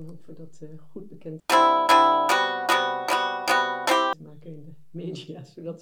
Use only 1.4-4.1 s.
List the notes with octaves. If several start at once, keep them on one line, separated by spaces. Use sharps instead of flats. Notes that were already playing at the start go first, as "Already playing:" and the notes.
D3 G3 C4 E4
D3 G3 C4 E4
C3 G3 B3 F#4
C3 G3 B3 F#4
C3 G3 B3 F#4
C3 G3 B3 F#4
A3 C4 E4 G4